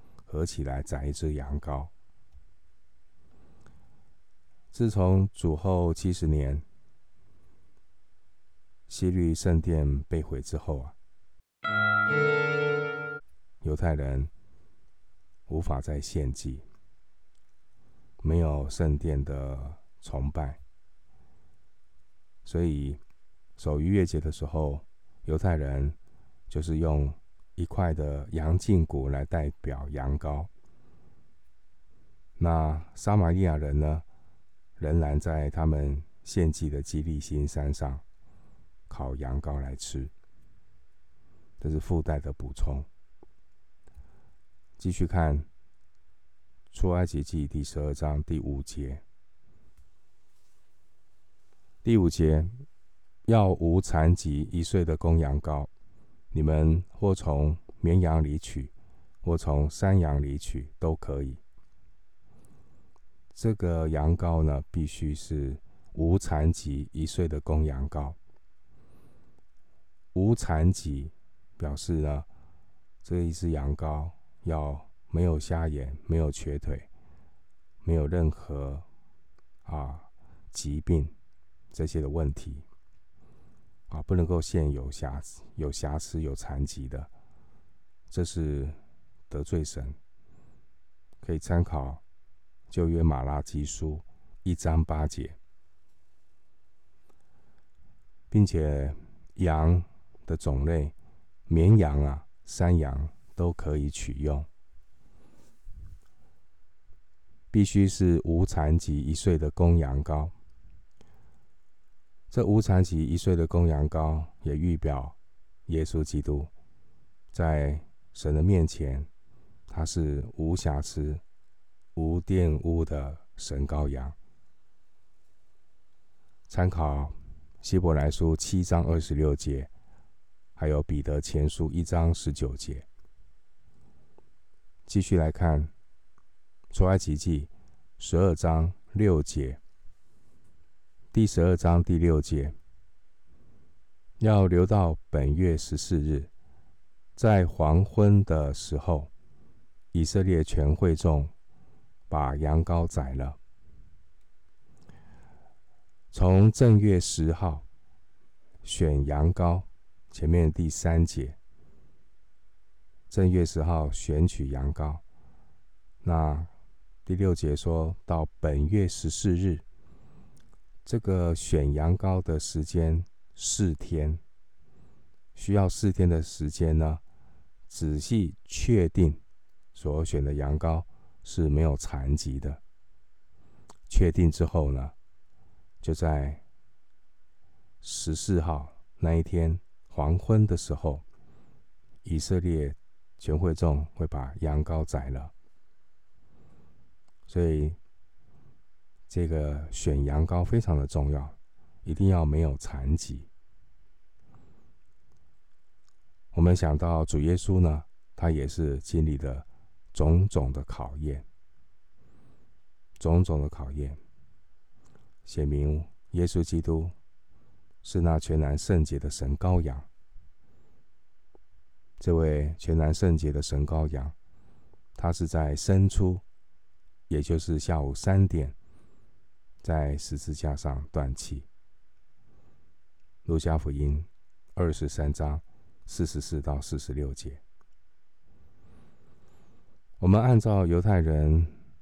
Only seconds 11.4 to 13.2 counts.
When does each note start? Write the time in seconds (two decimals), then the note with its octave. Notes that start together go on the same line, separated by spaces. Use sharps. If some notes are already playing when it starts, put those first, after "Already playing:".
11.64 G#2 E5 F6
12.08 D3 C#4 A4 A#4